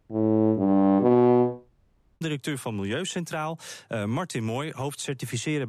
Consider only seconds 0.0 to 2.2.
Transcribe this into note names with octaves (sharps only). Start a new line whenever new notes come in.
A2
G2
B2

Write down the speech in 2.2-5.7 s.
directeur van Milieucentraal. Uh, Martin Mooi, hoofd certificeren